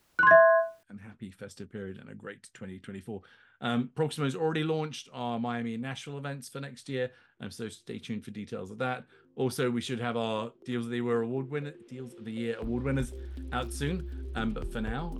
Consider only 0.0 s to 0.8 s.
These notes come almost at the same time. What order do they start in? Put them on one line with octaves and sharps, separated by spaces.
F#6 C6 G#6 E5